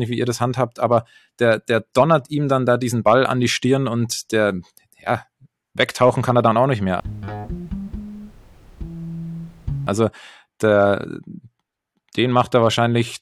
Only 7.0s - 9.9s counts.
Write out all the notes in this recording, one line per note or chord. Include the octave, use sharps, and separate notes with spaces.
G#2
G2
G#2
F3
G3
G#3
E3
C#3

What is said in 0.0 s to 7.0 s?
nicht, wie ihr das handhabt, aber der, der donnert ihm dann da diesen Ball an die Stirn und der, ja, wegtauchen kann er dann auch nicht mehr.